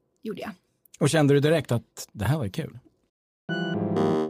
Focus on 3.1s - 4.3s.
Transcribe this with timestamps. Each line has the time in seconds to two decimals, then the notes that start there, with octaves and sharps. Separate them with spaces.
3.49 E3 F3 G3 F#6
3.74 G#2
3.95 D#2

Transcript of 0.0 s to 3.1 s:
gjorde jag. Och kände du direkt att det här var kul?